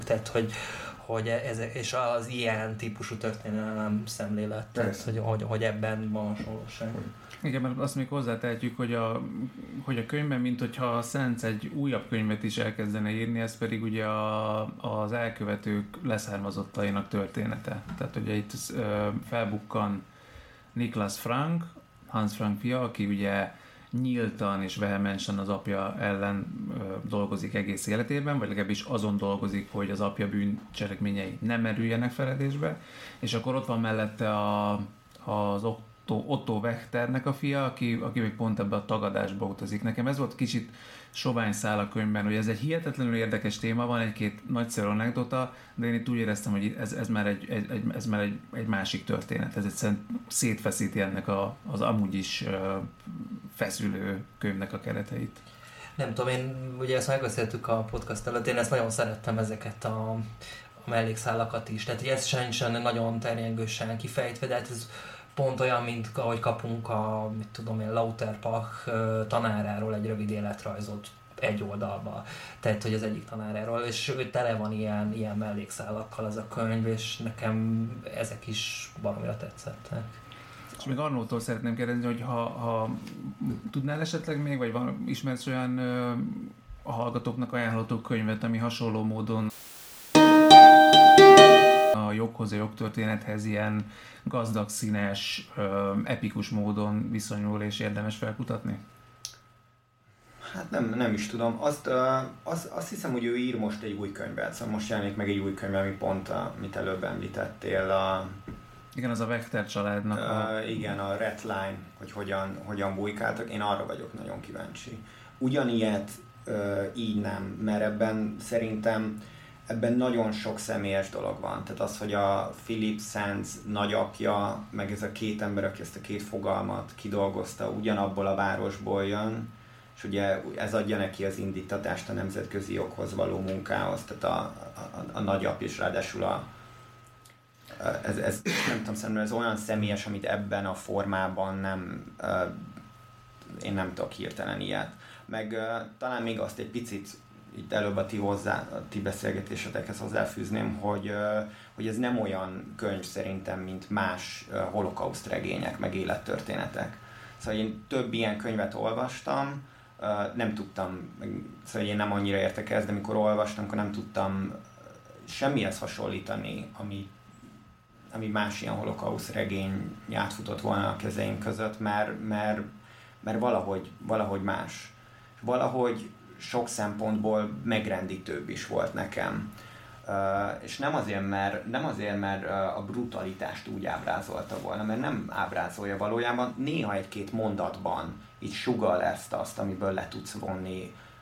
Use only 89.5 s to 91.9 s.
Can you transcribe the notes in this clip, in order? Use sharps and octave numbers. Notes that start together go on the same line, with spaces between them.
D#4
G5
G5
G4
D#5